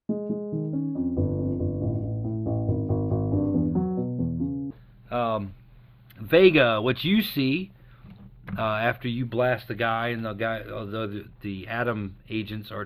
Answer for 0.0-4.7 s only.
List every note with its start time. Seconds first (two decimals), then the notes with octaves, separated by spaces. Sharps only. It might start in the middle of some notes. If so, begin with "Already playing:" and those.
0.09 G#3
0.30 G#3
0.52 D#3
0.73 C#4
0.95 F2
1.17 G1
1.38 F2
1.60 G1
1.81 A1
2.03 A1
2.24 A2
2.46 A1
2.68 G#1
2.89 G#1
3.10 G#1
3.32 G2
3.54 E2
3.75 F#3
3.97 B2
4.19 E2
4.40 C#3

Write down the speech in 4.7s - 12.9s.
um, Vega, what you see uh, after you blast the guy and the guy, uh, the the Atom agents are